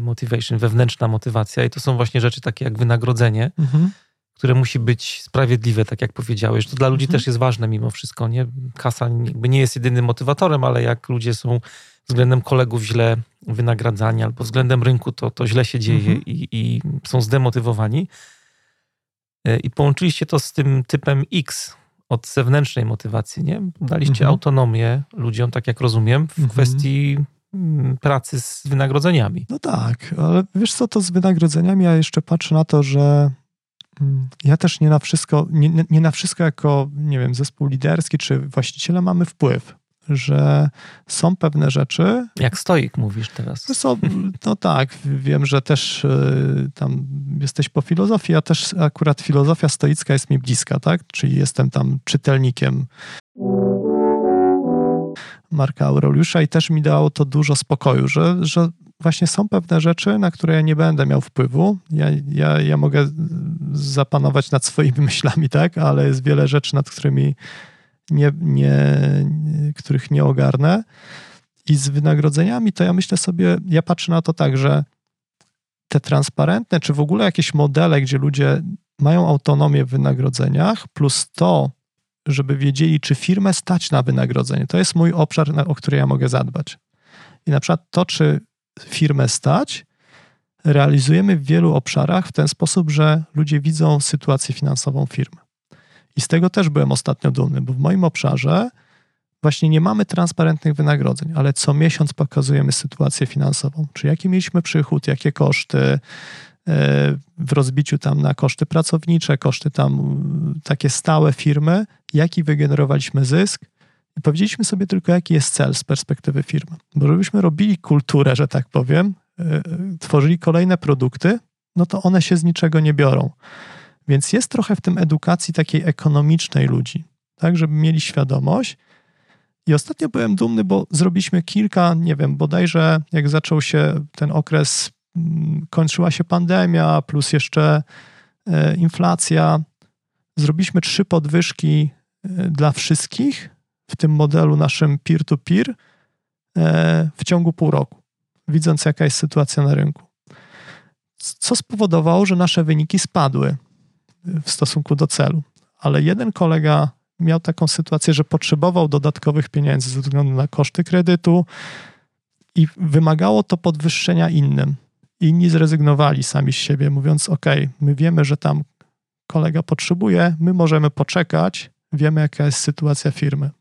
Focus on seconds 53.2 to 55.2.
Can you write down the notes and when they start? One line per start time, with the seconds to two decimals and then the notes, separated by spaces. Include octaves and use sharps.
53.37 B2 G3 B3
53.80 A3 D4 F#4 A4
54.20 F#3 C#4 F#4
54.62 E3 B3 D4 G4 B4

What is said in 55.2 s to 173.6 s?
Marka Aureliusza i też mi dało to dużo spokoju, że, że właśnie są pewne rzeczy, na które ja nie będę miał wpływu. Ja, ja, ja mogę zapanować nad swoimi myślami, tak? Ale jest wiele rzeczy, nad którymi nie, nie, których nie ogarnę. I z wynagrodzeniami to ja myślę sobie, ja patrzę na to tak, że te transparentne, czy w ogóle jakieś modele, gdzie ludzie mają autonomię w wynagrodzeniach, plus to, żeby wiedzieli, czy firmę stać na wynagrodzenie. To jest mój obszar, o który ja mogę zadbać. I na przykład to, czy firmę stać, realizujemy w wielu obszarach w ten sposób, że ludzie widzą sytuację finansową firmy. I z tego też byłem ostatnio dumny, bo w moim obszarze właśnie nie mamy transparentnych wynagrodzeń, ale co miesiąc pokazujemy sytuację finansową, czy jaki mieliśmy przychód, jakie koszty, e, w rozbiciu tam na koszty pracownicze, koszty tam takie stałe firmy, jaki wygenerowaliśmy zysk i powiedzieliśmy sobie tylko, jaki jest cel z perspektywy firmy. Bo żebyśmy robili kulturę, że tak powiem, e, e, tworzyli kolejne produkty, no to one się z niczego nie biorą. Więc jest trochę w tym edukacji takiej ekonomicznej ludzi, tak, żeby mieli świadomość, i ostatnio byłem dumny, bo zrobiliśmy kilka, nie wiem, bodajże jak zaczął się ten okres, mm, kończyła się pandemia, plus jeszcze e, inflacja, zrobiliśmy trzy podwyżki e, dla wszystkich w tym modelu naszym peer-to-peer e, w ciągu pół roku, widząc jaka jest sytuacja na rynku. Co spowodowało, że nasze wyniki spadły w stosunku do celu. Ale jeden kolega miał taką sytuację, że potrzebował dodatkowych pieniędzy ze względu na koszty kredytu i wymagało to podwyższenia innym. Inni zrezygnowali sami z siebie, mówiąc: OK, my wiemy, że tam kolega potrzebuje, my możemy poczekać, wiemy, jaka jest sytuacja firmy.